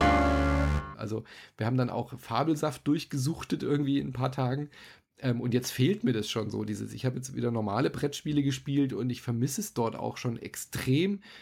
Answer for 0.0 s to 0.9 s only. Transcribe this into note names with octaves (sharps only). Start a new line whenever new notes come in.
D2 G2 C#4 D4 F4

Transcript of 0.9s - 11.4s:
Also wir haben dann auch Fabelsaft durchgesuchtet irgendwie in ein paar Tagen. Ähm, und jetzt fehlt mir das schon so, dieses, ich habe jetzt wieder normale Brettspiele gespielt und ich vermisse es dort auch schon extrem,